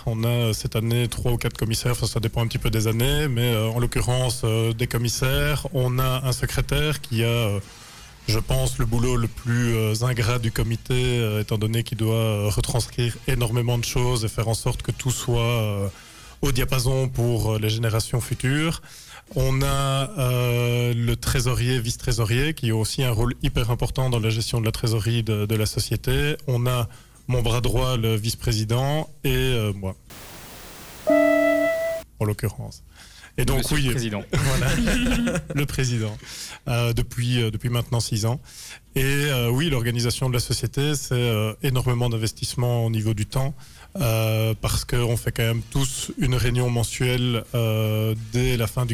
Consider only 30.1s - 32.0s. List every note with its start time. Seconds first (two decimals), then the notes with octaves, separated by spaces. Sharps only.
31.07 D4 D#5 E5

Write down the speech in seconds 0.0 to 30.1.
On a euh, cette année trois ou quatre commissaires, enfin, ça dépend un petit peu des années, mais euh, en l'occurrence euh, des commissaires. On a un secrétaire qui a, euh, je pense, le boulot le plus euh, ingrat du comité, euh, étant donné qu'il doit euh, retranscrire énormément de choses et faire en sorte que tout soit au diapason pour les générations futures. On a le trésorier, vice-trésorier, qui a aussi un rôle hyper important dans la gestion de la trésorerie de, la société. On a mon bras droit, le vice-président, et moi,